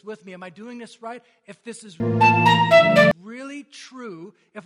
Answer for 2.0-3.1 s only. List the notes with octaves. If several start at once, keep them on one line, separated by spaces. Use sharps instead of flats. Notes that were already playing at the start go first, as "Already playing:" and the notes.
Already playing: A2 E3 A#3 F4
A5
A#5
G2 D3 F3 A3 D4 E5
D5